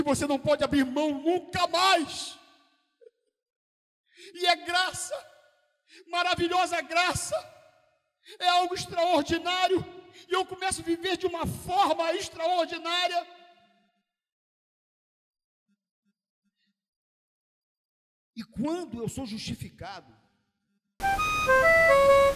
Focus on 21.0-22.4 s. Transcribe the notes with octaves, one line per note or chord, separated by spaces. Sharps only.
G5
D#6
C5
E5
C#5
C#5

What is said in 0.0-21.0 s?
você não pode abrir mão nunca mais. E é graça, maravilhosa graça, é algo extraordinário e eu começo a viver de uma forma extraordinária. E quando eu sou justificado,